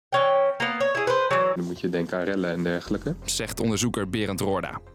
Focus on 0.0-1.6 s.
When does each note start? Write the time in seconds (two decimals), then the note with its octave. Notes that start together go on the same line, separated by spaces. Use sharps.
0.13 E3 C#4 G5
0.60 A#3 B3
0.80 C#5
0.95 E4 G#4
1.07 B4 C5
1.31 E3 F#3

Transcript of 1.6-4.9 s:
Dan moet je denken aan rellen en dergelijke. Zegt onderzoeker Berend Roorda.